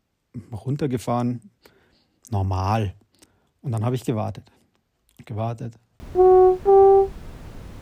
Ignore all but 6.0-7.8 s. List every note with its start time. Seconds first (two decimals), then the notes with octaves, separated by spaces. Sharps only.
6.16 F#4
6.66 G4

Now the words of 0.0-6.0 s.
runtergefahren normal. Und dann habe ich gewartet und gewartet